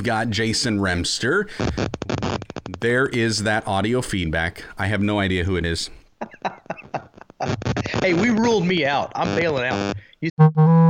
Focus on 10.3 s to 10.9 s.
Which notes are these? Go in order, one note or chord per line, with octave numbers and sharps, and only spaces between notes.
D#3
D#3
E3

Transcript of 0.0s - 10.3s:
got Jason Remster. There is that audio feedback. I have no idea who it is. Hey, we ruled me out. I'm bailing out. You